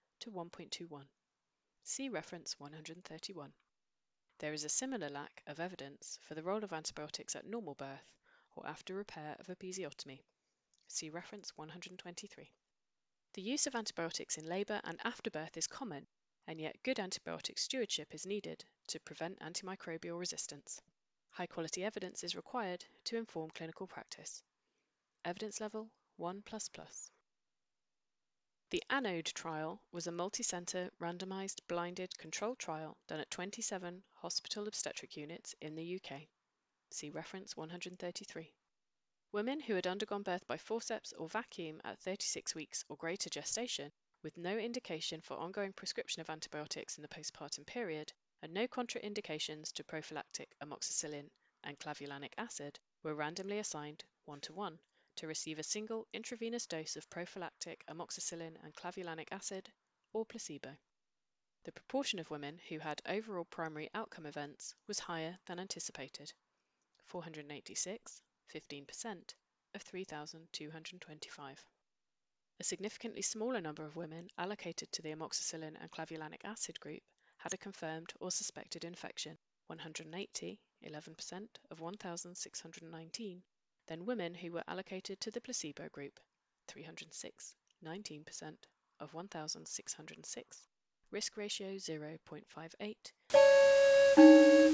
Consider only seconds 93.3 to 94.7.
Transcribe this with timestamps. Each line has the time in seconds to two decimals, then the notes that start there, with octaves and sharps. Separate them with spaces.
93.34 C#5 D5 A5
94.17 D4 D#4 C#5